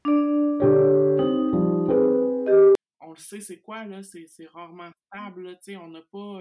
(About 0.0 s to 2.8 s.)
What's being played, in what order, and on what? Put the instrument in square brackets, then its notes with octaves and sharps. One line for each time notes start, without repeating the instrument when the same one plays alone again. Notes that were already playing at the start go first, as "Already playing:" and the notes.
[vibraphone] D4 D5
[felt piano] D3 G4 C#5
[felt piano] C4 [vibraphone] D#4
[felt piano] F3 G3
C4 G#4 B4
[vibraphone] G4 D#5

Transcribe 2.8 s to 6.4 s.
on le sait c'est quoi là c'est c'est rarement stable tu sais on n'a pas